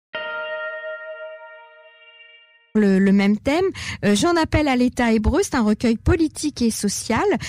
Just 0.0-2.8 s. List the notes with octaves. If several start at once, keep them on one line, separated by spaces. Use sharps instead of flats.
A#4 D#5